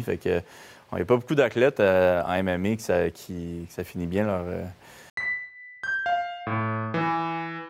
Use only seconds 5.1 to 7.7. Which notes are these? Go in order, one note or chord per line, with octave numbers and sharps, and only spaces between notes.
B6
G6
F5
A2
E3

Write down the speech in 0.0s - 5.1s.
Fait que il n'y a pas beaucoup d'athlètes euh, en MMA qui, que ça finit bien leur,